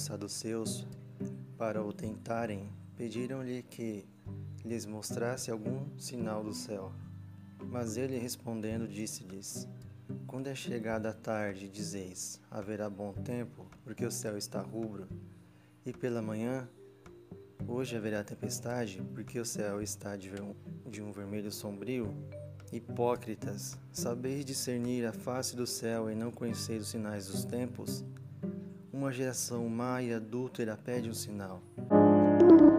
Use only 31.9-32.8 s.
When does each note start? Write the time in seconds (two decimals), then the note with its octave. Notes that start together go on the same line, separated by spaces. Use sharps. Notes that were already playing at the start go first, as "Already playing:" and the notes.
Already playing: G#2 F3 G#3 D4
32.40 F4
32.50 E4
32.59 D4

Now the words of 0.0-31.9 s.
saduceus para o tentarem, pediram-lhe que lhes mostrasse algum sinal do céu. Mas ele respondendo disse-lhes: Quando é chegada a tarde, dizeis: haverá bom tempo, porque o céu está rubro, e pela manhã, hoje haverá tempestade, porque o céu está de, de um vermelho sombrio. Hipócritas, sabeis discernir a face do céu e não conheceis os sinais dos tempos? Uma geração má e adúltera pede um sinal,